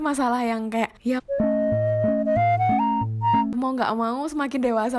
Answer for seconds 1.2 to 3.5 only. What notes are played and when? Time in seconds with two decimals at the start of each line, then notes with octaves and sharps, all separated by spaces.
1.29 C#5
1.39 A3 C#4 D#5
1.72 A2
2.04 A3 C#4
2.26 D#5
2.36 A2 F5
2.58 F#5
2.69 A3 C#4
2.79 A#5
3.01 A2
3.22 A#5
3.33 A3 C#4